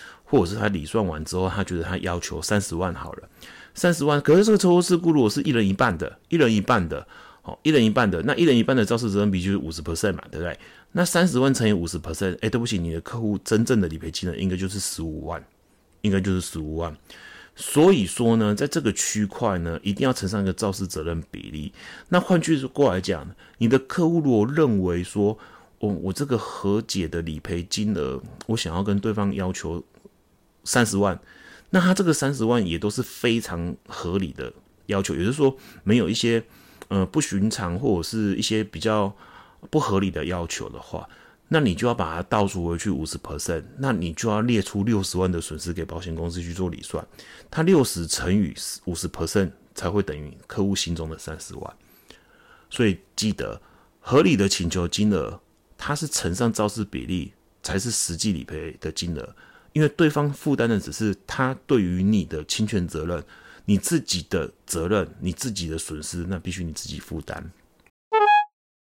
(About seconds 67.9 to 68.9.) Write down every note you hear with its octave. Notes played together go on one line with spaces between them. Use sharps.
A4
G#4
G#5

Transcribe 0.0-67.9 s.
或者是他理算完之后，他觉得他要求三十万好了，三十万，可是这个车祸事故如果是一人一半的，一人一半的，哦，一人一半的，那一人一半的肇事责任比就是五十 percent 嘛，对不对？那三十万乘以五十 percent，哎，对不起，你的客户真正的理赔金额应该就是十五万，应该就是十五万。所以说呢，在这个区块呢，一定要乘上一个肇事责任比例。那换句话来讲，你的客户如果认为说，我我这个和解的理赔金额，我想要跟对方要求三十万，那他这个三十万也都是非常合理的要求，也就是说，没有一些呃不寻常或者是一些比较不合理的要求的话。那你就要把它倒数回去五十 percent，那你就要列出六十万的损失给保险公司去做理算，它六十乘以 五十 percent 才会等于客户心中的三十万。所以记得合理的请求金额，它是乘上肇事比例才是实际理赔的金额，因为对方负担的只是他对于你的侵权责任，你自己的责任，你自己的损失，那必须你自己负担。